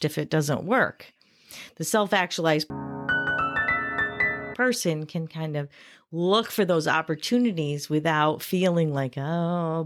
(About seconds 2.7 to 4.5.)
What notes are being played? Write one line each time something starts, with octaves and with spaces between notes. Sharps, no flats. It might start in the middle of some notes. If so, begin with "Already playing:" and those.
Already playing: E2 C#3 G#3
F#6
F#6
E6
A6
B6
A6
B6